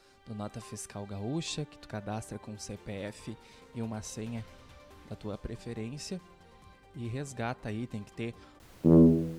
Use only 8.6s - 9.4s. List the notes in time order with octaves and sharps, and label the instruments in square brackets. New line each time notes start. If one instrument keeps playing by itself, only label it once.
[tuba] E2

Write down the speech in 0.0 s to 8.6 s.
do Nota Fiscal Gaúcha, que tu cadastra com CPF e uma senha da tua preferência e resgata aí, tem que ter